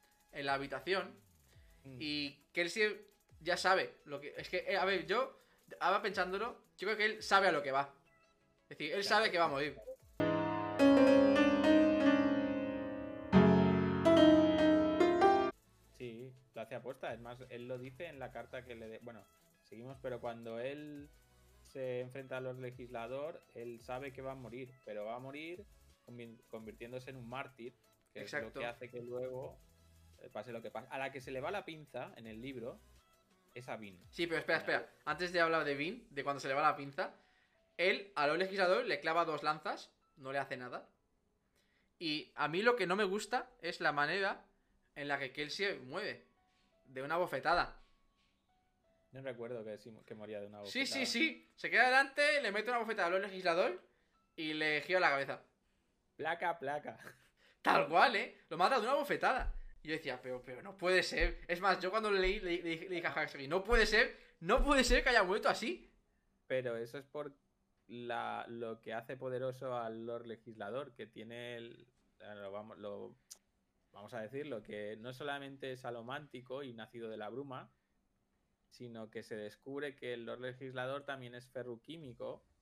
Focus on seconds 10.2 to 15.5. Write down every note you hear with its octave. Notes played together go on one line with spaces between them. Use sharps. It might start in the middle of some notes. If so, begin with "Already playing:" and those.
Already playing: G#2 E3 G#3 D4
C#4
C4
C#4
D4
D#4
C#4
D4
F#2 C#3 F#3 A3
E4
D#4
D#4
F4
G4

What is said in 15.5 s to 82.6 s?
Sí, lo hace apuesta. Es más, él lo dice en la carta que le... de- Bueno, seguimos, pero cuando él se enfrenta a los legislador, él sabe que va a morir, pero va a morir convi- convirtiéndose en un mártir, que es Exacto. lo que hace que luego eh, pase lo que pasa. A la que se le va la pinza en el libro es a Vin. Sí, pero espera, espera. Antes de hablar de Vin, de cuando se le va la pinza, él a lo legislador le clava dos lanzas, no le hace nada. Y a mí lo que no me gusta es la manera en la que Kelsier mueve. De una bofetada. No recuerdo que, sí- que moría de una Sí, bofetada. sí, sí. Se queda adelante, le mete una bofetada a lo legislador y le gira la cabeza. Placa, placa. Tal cual, ¿eh? Lo mata de una bofetada. Y yo decía, pero, pero no puede ser. Es más, yo cuando lo leí, le, le- le dije a Huxley, no puede ser, no puede ser que haya muerto así. Pero eso es por la, lo que hace poderoso al Lord Legislador, que tiene el. Eh, Lo vamos, lo- vamos a decirlo, que no solamente es alomántico y nacido de la bruma, sino que se descubre que el Lord Legislador también es ferroquímico.